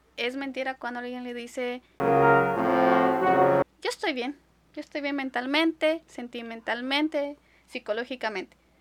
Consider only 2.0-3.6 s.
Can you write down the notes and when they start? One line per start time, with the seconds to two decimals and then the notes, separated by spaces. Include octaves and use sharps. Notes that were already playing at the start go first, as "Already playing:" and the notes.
Already playing: C#2 C#3 F#3 A#3
2.20 A#4
2.53 A2 F3 C4
2.87 F#4
3.21 F2 C#3 F#3 F#4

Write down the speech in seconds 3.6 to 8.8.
yo estoy bien, yo estoy bien mentalmente, sentimentalmente, psicológicamente.